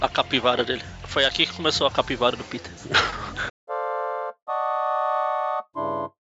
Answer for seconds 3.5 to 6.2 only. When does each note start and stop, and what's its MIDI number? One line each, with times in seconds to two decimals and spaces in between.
3.69 4.29 69
3.69 4.29 72
3.69 4.29 74
3.69 4.29 77
4.48 5.59 74
4.48 5.59 75
4.48 5.59 78
4.48 5.59 81
4.48 5.59 85
4.48 5.59 87
5.76 6.05 43
5.76 6.05 49
5.76 6.05 62
5.76 6.05 64
5.76 6.05 84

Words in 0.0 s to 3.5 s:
A capivara dele. Foi aqui que começou a capivara do Peter.